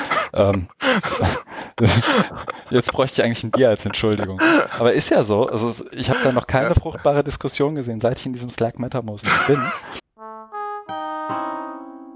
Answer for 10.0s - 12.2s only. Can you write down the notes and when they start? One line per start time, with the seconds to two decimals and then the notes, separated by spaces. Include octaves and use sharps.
10.19 A3
10.53 G#4
10.89 D#4 G5
11.29 C4 C#4 E4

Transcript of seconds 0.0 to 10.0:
ähm, jetzt bräuchte ich eigentlich ein Bier als Entschuldigung. Aber ist ja so. Also ich habe da noch keine fruchtbare Diskussion gesehen, seit ich in diesem Slack MetaMost bin.